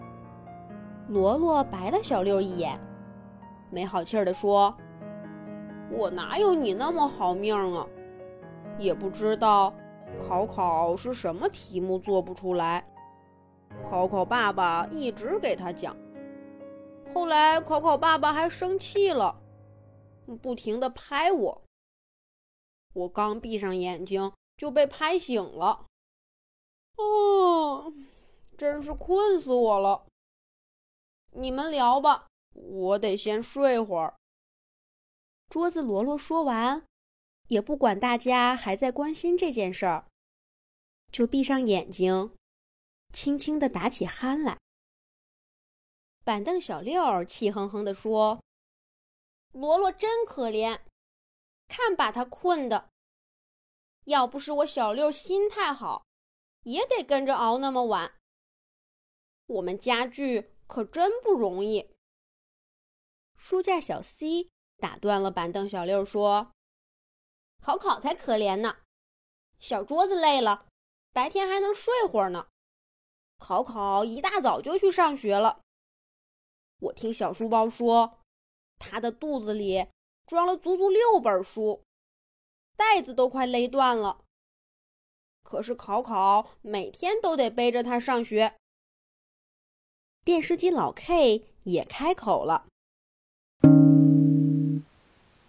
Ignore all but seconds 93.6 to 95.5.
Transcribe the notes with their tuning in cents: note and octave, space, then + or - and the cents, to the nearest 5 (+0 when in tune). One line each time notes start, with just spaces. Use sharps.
D#3 -25 C#4 -5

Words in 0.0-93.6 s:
罗罗白了小六一眼，没好气儿地说：“我哪有你那么好命啊？也不知道考考是什么题目做不出来，考考爸爸一直给他讲。后来考考爸爸还生气了，不停地拍我。我刚闭上眼睛就被拍醒了。哦，真是困死我了。”你们聊吧，我得先睡会儿。桌子罗罗说完，也不管大家还在关心这件事儿，就闭上眼睛，轻轻的打起鼾来。板凳小六气哼哼地说：“罗罗真可怜，看把他困的。要不是我小六心态好，也得跟着熬那么晚。我们家具。”可真不容易。书架小 C 打断了板凳小六，说：“考考才可怜呢，小桌子累了，白天还能睡会儿呢。考考一大早就去上学了。我听小书包说，他的肚子里装了足足六本书，袋子都快勒断了。可是考考每天都得背着它上学。” 电视机老 K 也开口了